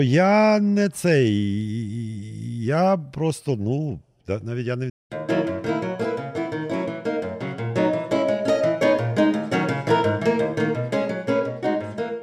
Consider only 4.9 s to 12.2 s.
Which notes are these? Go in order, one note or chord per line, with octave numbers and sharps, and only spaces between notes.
D#2
D#3 F#3 A#3 E4
F#2
D#3 A#3 E4
F#3
A#3 E4 G#4 B4
C#3
E3 B3 E4
D#3
F#3 C#4 E4
E3
A#3 D#4
F#2
C#3 F#3
A#2
F#3 B3 D#4
E3
G#3 C#4 E4
G#3
C#4 G#4 D#5
E3
B3 D#4 G#4 C#5
A#2
G#3 D#4
D#2
D#3 F#3 C#4 F#4
C#3
E3 B3 E4 A#4
G#2
E3 A#3
D#2
D#3 A#3
B2
G#3 C#4 G#4
F#3
A#3 C#4 G#4 B4
B2
G#3 D#4 F#4
G#2
E3 A#3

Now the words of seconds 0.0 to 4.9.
я не цей. Я просто, ну, навіть я не,